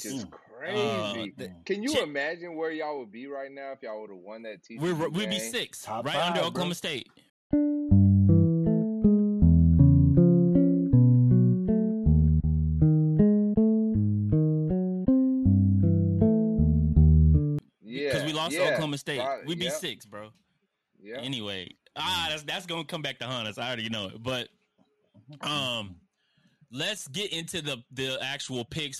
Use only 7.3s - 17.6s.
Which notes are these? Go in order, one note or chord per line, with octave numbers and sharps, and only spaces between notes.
D4
G2
E3
A3
G#3
E2
C#3
F3
C#4
B2
F#3
A3
D#2
D#2
D#3
G#3
A3
G#2
D#3
F#3
C4
G2
E3
A3
D#2
D#2
D3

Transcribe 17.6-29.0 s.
Yeah, because we lost yeah. to Oklahoma State. Right, We'd be yep, six, bro. yep. Anyway, ah, that's that's gonna come back to haunt us. I already know it, but um, let's get into the the actual picks